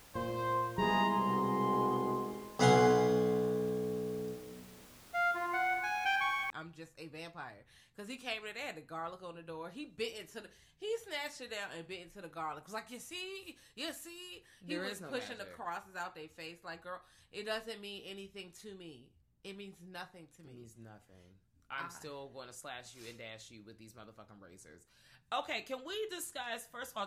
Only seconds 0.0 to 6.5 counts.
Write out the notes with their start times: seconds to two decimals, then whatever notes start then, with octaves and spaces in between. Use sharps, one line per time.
0.15 A#2 C5
0.78 G3 G#3 B3 E4 G#4 A#5 C6
1.15 C2 B2 G#3 G#4
2.60 B1 B4 F5 F#5 G#5 C6
5.14 F5
5.34 F4
5.53 F#5
5.83 G#5
6.05 G5
6.21 C#6